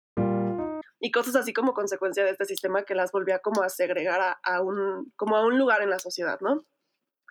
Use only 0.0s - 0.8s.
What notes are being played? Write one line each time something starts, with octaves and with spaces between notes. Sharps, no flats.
A#2 G3 F4
D#4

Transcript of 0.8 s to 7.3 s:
y cosas así como consecuencia de este sistema que las volvía como a segregar a, a un, como a un lugar en la sociedad, ¿no?